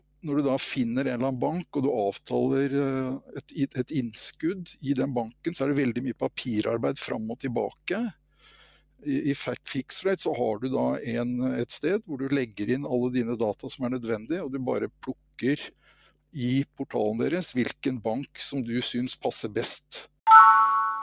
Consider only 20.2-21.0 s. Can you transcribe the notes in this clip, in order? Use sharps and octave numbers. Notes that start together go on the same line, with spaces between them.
A5 C#6 E6 F#6